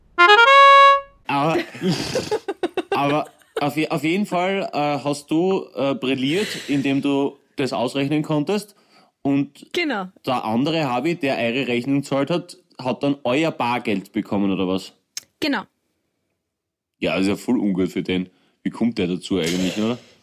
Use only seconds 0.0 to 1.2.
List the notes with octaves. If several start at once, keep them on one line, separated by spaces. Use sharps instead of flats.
F4
G#4
A#4
C#5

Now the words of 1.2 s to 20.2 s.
Aber, aber auf, auf jeden Fall äh, hast du äh, brilliert, indem du das ausrechnen konntest. Und Genau. der andere Habi, der eure Rechnung gezahlt hat, hat dann euer Bargeld bekommen, oder was? Genau. Ja, ist ja voll ungut für den. Wie kommt der dazu eigentlich, oder?